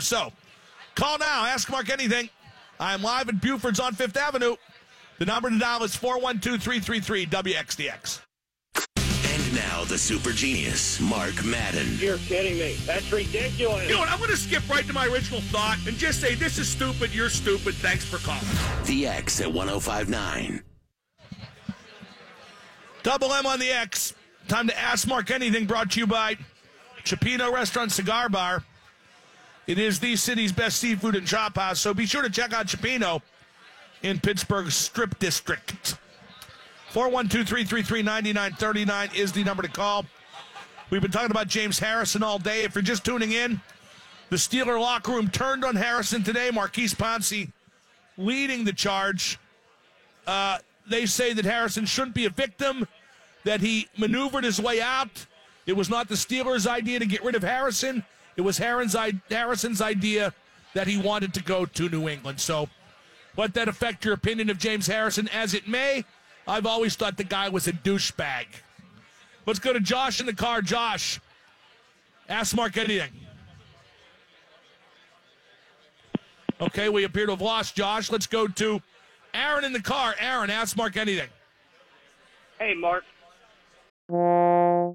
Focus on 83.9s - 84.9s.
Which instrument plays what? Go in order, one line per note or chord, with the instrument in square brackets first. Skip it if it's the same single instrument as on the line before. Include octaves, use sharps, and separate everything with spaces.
[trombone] F3